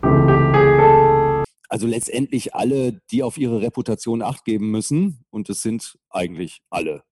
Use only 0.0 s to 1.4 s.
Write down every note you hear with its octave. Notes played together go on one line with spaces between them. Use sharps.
C#2 C3 E3 A3 G4
G4
G#4
A4